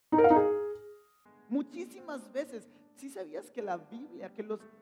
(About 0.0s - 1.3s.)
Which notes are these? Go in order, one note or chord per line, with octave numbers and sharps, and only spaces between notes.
D#4
A#4
F5
D#4
G#4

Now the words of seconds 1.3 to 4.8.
muchísimas veces. Si sabías que la Biblia, que los,